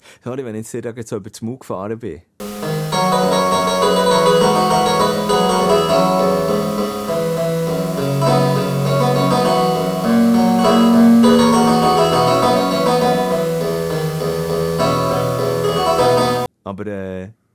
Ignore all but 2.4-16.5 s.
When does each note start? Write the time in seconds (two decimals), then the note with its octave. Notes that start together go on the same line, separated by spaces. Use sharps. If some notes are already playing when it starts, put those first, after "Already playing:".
Already playing: G#2
2.63 D#3
2.92 F#3 A#4 C#5
3.12 B4 D#5
3.22 F#2
3.32 A#4 C#5
3.51 F#2 A#4 C#5
3.67 A#4 C#5
3.81 F#2 G#4 B4
3.96 B4 D#5
4.06 B4
4.11 E3 A#4 C#5
4.26 G#4 B4
4.40 G#2 F#4 A#4
4.55 D#4 F#4
4.70 E3 F#4 A#4
4.86 A#4 C#5
5.00 G#2 B4 D#5
5.29 F#3 G#4 B4
5.49 F#4 A#4
5.59 E2
5.69 E4 G#4
5.89 F#3 C#4 E4
6.20 E2
6.49 G#2
6.78 G#2
7.09 E3
7.37 E3
7.67 F#2
7.98 C#3
8.22 E4
8.26 F#2 B3 D#4
8.56 C#3
8.85 F#2 C#4
9.00 B3
9.15 F#2 C#4
9.31 B3 D#4
9.45 E3 D#4 F#4
9.76 F#2
10.04 A#2
10.34 F#3
10.59 F#4
10.64 A#2 E4 G#4
10.93 A#2
11.23 E2 G#4 B4
11.39 A#4 C#5
11.53 E2 F#4 A#4
11.67 D#4 F#4
11.82 E2 D#4 F#4
11.97 E4 G#4
12.12 B2 D#4 F#4
12.27 C#4 E4
12.42 F#2 B3 D#4
12.57 C#4
12.71 E3 C#4
12.86 B3 D#4
13.01 F#2 B3
13.31 E3
13.61 E2
13.90 D#3
14.21 E2
14.50 E2
14.79 B2 C#4 E4
15.10 B2
15.39 E2
15.64 E2 G#4
15.76 F#4
15.86 E4
15.98 B2 B3 D#4
16.17 B3 D#4